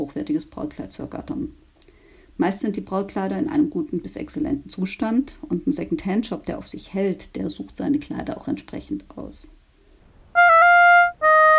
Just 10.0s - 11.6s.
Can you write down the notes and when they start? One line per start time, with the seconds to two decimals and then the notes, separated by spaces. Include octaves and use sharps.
10.36 F5
10.49 E5
10.62 F5
11.23 D#5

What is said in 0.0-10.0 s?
hochwertiges Brautkleid zu ergattern. Meist sind die Brautkleider in einem guten bis exzellenten Zustand und ein Second-Hand-Shop, der auf sich hält, der sucht seine Kleider auch entsprechend aus.